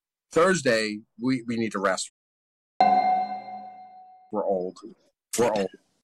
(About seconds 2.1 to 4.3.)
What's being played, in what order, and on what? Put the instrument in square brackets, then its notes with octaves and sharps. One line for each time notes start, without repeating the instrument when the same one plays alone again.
[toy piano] F#5